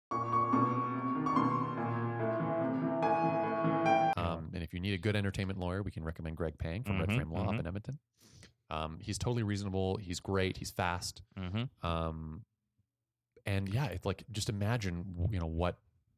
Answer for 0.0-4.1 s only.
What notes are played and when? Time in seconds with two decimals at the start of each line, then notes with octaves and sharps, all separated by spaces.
0.11 A#2 C#6
0.32 C#6
0.53 B2 C#6
0.95 C3
1.15 D#3
1.26 C#6
1.36 B2 C6
1.77 A#2
2.19 A2
2.40 E3
2.61 C3
2.82 E3
3.02 A2 G#5
3.24 E3
3.43 A2
3.64 E3
3.85 A2 G5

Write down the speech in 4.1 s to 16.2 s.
Um, and if you need a good entertainment lawyer, we can recommend Greg Pang from Red Mhm, Frame Law up mhm. in Edmonton. Um, he's totally reasonable. He's great. He's fast. Mm-hmm. Um, and yeah, it's like just imagine you know what